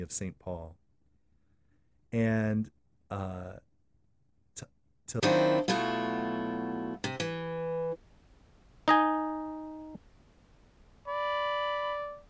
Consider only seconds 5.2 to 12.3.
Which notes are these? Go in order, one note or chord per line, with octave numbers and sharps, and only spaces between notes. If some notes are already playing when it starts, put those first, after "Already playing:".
D#3 F#3 C4 D4 E4 F4
B2 F#3 A3 E4 F4
C3
E3
D#4 D#5 G#5
D5 B5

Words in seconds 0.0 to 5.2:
of St. Paul. And uh, to